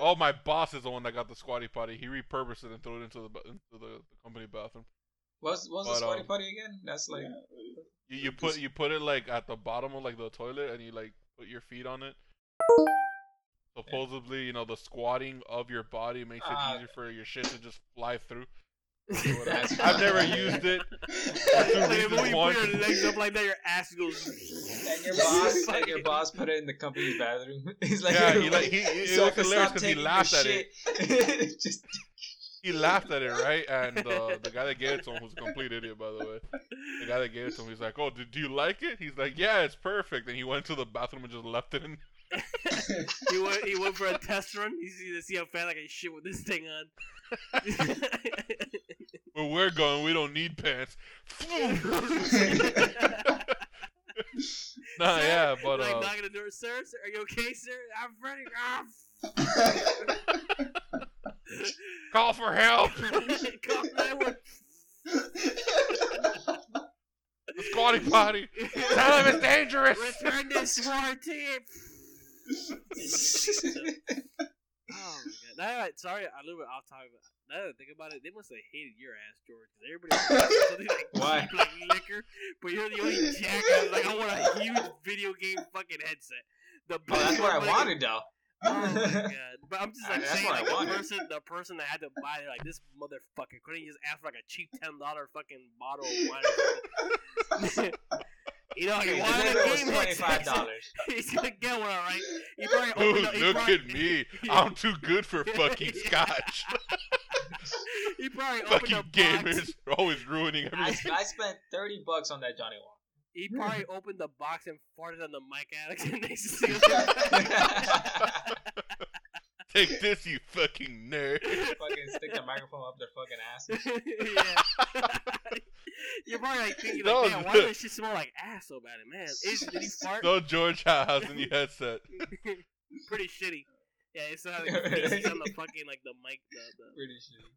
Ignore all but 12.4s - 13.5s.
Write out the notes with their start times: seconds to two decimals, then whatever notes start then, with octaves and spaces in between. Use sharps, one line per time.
12.60 E5
12.69 A#4
12.78 D#4
12.87 G5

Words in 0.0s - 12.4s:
Oh, my boss is the one that got the squatty potty. He repurposed it and threw it into the into the, the company bathroom. What's what's But, the squatty um, potty again? That's like You, you put you put it like at the bottom of like the toilet and you like put your feet on it.